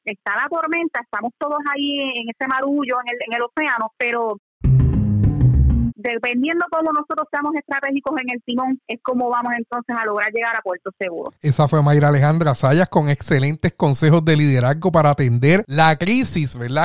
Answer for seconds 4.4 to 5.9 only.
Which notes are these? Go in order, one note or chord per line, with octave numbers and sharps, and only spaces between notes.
C3
D#2
G#2
D3
B2
C#2
A#3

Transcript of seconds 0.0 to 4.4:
Está la tormenta, estamos todos ahí en ese marullo, en el, en el océano, pero